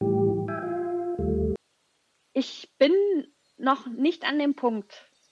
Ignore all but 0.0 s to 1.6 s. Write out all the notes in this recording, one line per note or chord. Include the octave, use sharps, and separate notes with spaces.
A2 E3 G3 G4
E5 G5 G#5
F4
D#2 G3 A3